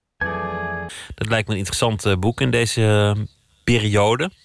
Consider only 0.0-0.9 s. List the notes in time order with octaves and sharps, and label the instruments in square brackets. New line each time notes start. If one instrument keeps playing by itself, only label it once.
[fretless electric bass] F2 E3 [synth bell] F#3 [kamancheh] A3 G#4 [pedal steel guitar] D5 G#5